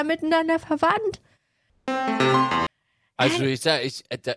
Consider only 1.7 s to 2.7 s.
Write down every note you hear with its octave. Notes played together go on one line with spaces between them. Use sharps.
C4
A3
C3
C6
E2